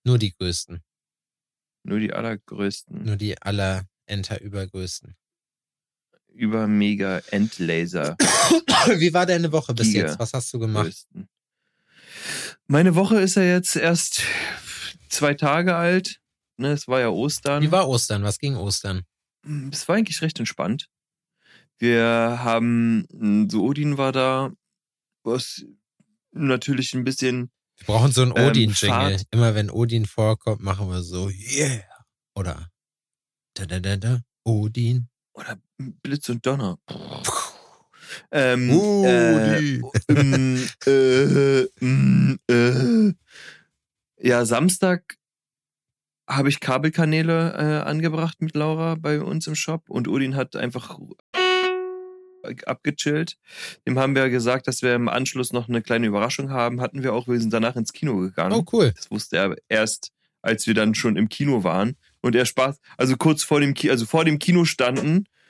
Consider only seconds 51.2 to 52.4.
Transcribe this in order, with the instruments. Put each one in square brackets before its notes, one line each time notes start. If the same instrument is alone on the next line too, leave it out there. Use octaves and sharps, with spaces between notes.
[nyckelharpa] F#4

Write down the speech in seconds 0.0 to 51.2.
Nur die größten. Nur die allergrößten. Nur die aller Enter übergrößten. Über mega Endlaser Wie war deine Woche bis Giga. jetzt? Was hast du gemacht? größten. Meine Woche ist ja jetzt erst zwei Tage alt. Ne, es war ja Ostern. Wie war Ostern? Was ging Ostern? Es war eigentlich recht entspannt. Wir haben, so Odin war da, was natürlich ein bisschen, Wir brauchen so einen Ähm, Odin-Jingle. Immer wenn Odin vorkommt, machen wir so, yeah. Oder da da da da, Odin. oder Blitz und Donner. Ähm, äh, ähm, äh, ähm, äh. Ja, Samstag habe ich Kabelkanäle äh, angebracht mit Laura bei uns im Shop und Odin hat einfach